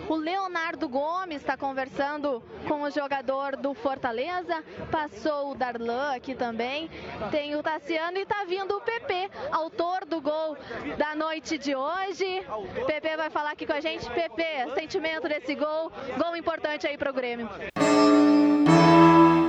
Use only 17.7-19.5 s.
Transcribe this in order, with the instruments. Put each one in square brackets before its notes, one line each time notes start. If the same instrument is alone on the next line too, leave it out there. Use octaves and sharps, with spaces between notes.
[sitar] G#2 D4
[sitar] E2 A4 [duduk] E4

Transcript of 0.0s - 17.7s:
O Leonardo Gomes está conversando com o jogador do Fortaleza. Passou o Darlan aqui também. Tem o Tassiano e está vindo o PP, autor do gol da noite de hoje. PP vai falar aqui com a gente. PP, sentimento desse gol, gol importante aí para o Grêmio.